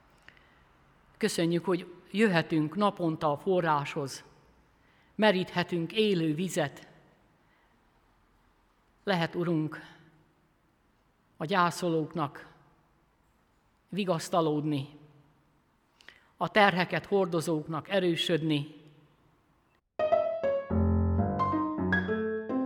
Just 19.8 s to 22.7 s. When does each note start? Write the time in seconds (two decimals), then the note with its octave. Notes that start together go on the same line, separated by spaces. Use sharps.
19.99 D#5
20.12 E5
20.43 C#5
20.70 F1
21.18 G1
21.39 C6
21.52 D#4
21.78 F#2
21.92 G#6
22.08 A3
22.49 C4